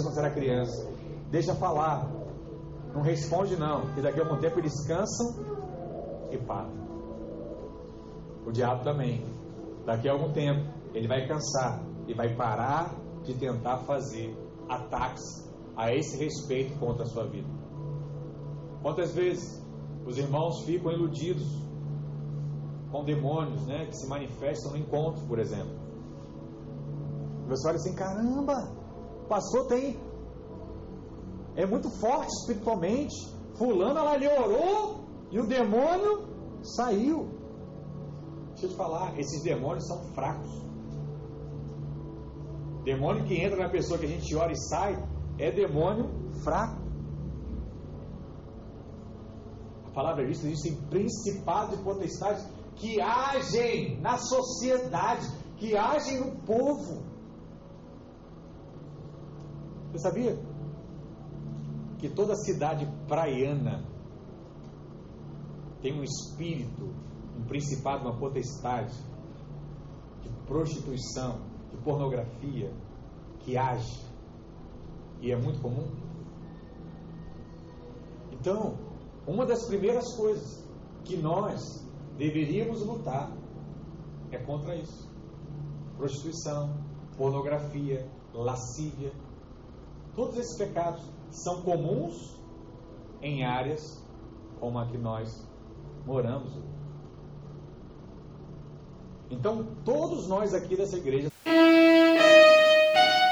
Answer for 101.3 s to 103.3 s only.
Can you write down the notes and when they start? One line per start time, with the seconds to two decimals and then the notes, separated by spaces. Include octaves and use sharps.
101.47 E4
102.18 D#5
102.95 F#5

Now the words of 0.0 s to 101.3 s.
quando você era criança. Deixa falar. Não responde não, porque daqui a algum tempo eles cansam e param. O diabo também. Daqui a algum tempo ele vai cansar e vai parar de tentar fazer ataques a esse respeito contra a sua vida. Quantas vezes os irmãos ficam iludidos com demônios né, que se manifestam no encontro, por exemplo. E você olha assim: caramba, o pastor tem. É muito forte espiritualmente. Fulano, ela lhe orou e o demônio saiu. Deixa eu te falar: esses demônios são fracos. Demônio que entra na pessoa que a gente ora e sai é demônio fraco. A palavra diz que existem principados e potestades que agem na sociedade, que agem no povo. Você sabia que toda cidade praiana tem um espírito, um principado, uma potestade de prostituição, de pornografia que age e é muito comum. Então, uma das primeiras coisas que nós deveríamos lutar é contra isso: prostituição, pornografia, lascívia. Todos esses pecados são comuns em áreas como a que nós moramos então, todos nós aqui dessa igreja